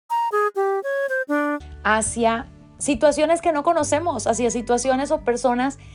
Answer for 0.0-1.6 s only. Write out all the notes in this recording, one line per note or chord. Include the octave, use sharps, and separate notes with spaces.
A#5
G#4
G4
C#5
C5
D4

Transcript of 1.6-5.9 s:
hacia situaciones que no conocemos, hacia situaciones o personas